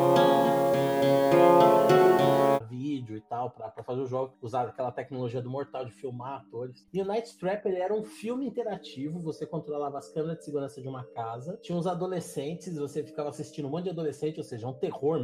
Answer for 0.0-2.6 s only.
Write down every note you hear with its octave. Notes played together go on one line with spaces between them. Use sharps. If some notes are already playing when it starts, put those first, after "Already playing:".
Already playing: C#3 F3
A#3 C#4
A#3
C#3
C#3
F3
A3
A3 F#4
C#3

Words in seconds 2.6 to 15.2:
vídeo e tal para fazer o jogo, usar aquela tecnologia do Mortal de filmar atores. E o Night Trap ele era um filme interativo, você controlava as câmeras de segurança de uma casa, tinha uns adolescentes, você ficava assistindo um monte de adolescente, ou seja, um terror